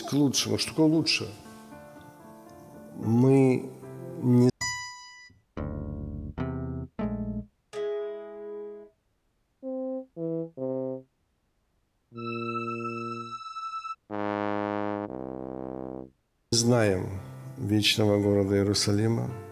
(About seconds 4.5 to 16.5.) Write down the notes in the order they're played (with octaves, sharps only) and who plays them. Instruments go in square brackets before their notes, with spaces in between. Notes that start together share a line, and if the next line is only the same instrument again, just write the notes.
[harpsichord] B5
[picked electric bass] F#1 D2
E2 C3
A#1 G#3 A3
[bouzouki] G#3 E4
[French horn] C4
E3
C3
[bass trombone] A#2 [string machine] E6
[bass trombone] G#2
C2